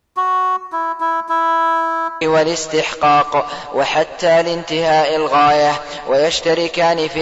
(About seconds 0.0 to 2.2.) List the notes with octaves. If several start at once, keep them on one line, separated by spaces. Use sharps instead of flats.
F#4
E4
E4
E4